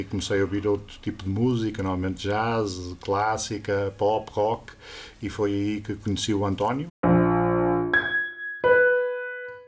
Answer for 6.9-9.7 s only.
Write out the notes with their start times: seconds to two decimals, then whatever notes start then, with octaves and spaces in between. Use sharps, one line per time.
7.03 A#1
7.94 G#6
8.64 B4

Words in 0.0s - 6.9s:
comecei a ouvir outro tipo de música, normalmente jazz, clássica, pop, rock, e foi aí que conheci o António.